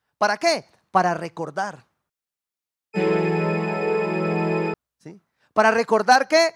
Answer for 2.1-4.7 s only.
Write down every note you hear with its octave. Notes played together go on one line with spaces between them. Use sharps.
E3 F#3 G#3 A4 D#7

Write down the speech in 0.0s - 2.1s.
¿Para qué? Para recordar.